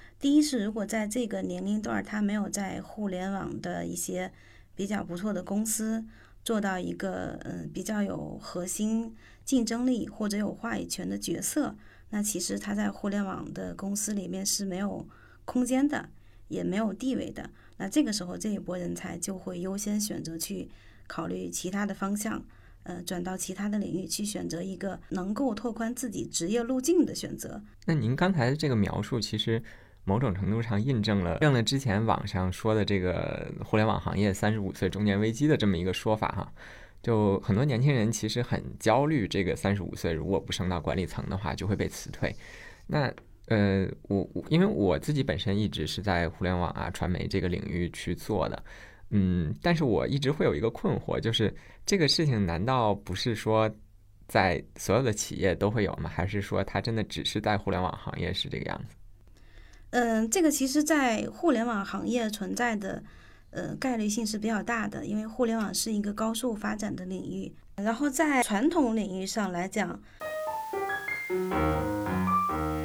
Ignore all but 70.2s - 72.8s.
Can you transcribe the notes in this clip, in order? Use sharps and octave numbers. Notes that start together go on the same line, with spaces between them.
D#5
A5
G4
G#6
C7
F#3
D#2
G#2
F#2
D6
D#2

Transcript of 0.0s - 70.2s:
第一是如果在这个年龄段他没有在互联网的一些比较不错的公司做到一个嗯比较有核心竞争力或者有话语权的角色，那其实他在互联网的公司里面是没有空间的，也没有地位的。那这个时候这一波人才就会优先选择去考虑其他的方向。呃，转到其他的领域去选择一个能够拓宽自己职业路径的选择。那您刚才的这个描述，其实某种程度上印证了证了之前网上说的这个互联网行业三十五岁中年危机的这么一个说法哈。就很多年轻人其实很焦虑，这个三十五岁如果不升到管理层的话，就会被辞退。那呃，我因为我自己本身一直是在互联网啊、传媒这个领域去做的。嗯，但是我一直会有一个困惑，就是这个事情难道不是说在所有的企业都会有吗？还是说它真的只是在互联网行业是这个样子？嗯，这个其实，在互联网行业存在的呃概率性是比较大的，因为互联网是一个高速发展的领域。然后在传统领域上来讲，